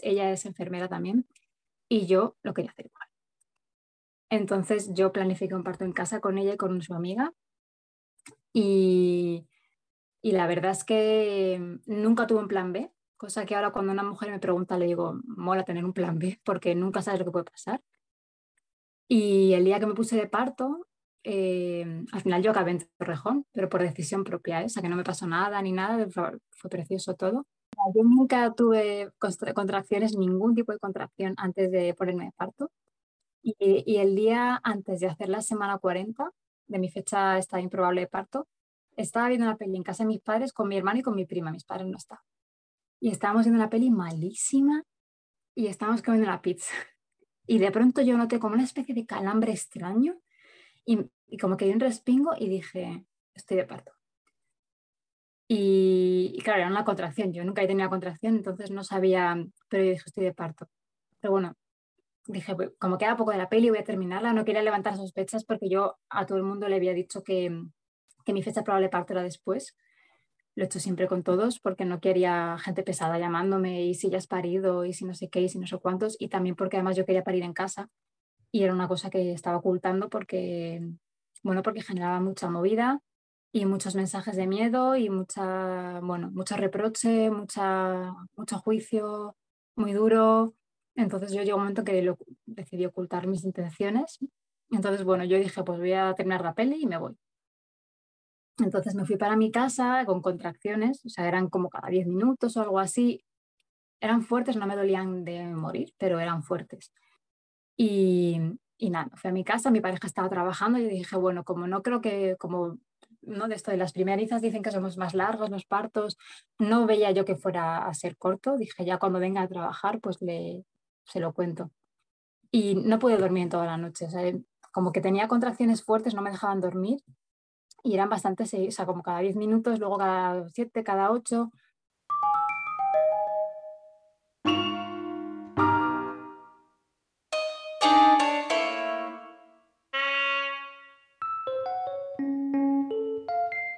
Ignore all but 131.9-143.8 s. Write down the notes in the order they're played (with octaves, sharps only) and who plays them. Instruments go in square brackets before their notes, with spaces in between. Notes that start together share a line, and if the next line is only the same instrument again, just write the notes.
[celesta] D6
G#5
E6
D7
D#6
G5
D#5
G#5
D#5
[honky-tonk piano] G#2 F4 C#6 E7 F7
B1 G4 A#5 D6 F6
[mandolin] D#5
D4 D#4 G#4 D5
D4 C#5
A3 A#3 E4 C#5
[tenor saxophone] C#4
[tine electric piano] E6
C5
F#5
C#5
C#4
C#4
A4
F5
C7